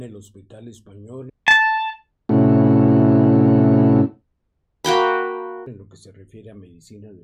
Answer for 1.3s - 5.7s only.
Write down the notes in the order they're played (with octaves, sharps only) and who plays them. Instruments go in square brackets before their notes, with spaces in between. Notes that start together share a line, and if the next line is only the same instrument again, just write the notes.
[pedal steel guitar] A5
[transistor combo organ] A2 C3 A3 C#4 E4 F#4
[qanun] A#3 F#4 G5 B5